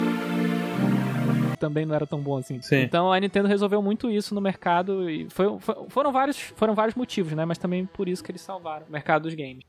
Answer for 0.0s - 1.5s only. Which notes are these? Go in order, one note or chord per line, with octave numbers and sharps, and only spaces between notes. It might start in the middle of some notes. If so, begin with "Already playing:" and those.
Already playing: F3 A#3 D4 F4 A4
C3 D#3 G3 A#3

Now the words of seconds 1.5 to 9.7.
também não era tão bom assim. Sim. Então a Nintendo resolveu muito isso no mercado e foi, foi, foram vários foram vários motivos né? Mas também por isso que eles salvaram o mercado dos games.